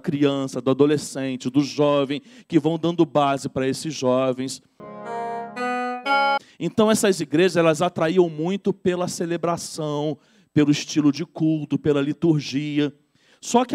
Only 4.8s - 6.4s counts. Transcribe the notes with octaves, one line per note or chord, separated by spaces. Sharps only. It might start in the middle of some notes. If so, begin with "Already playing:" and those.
Already playing: C#3 F3 G#3
A#3
B3
G#3 C#4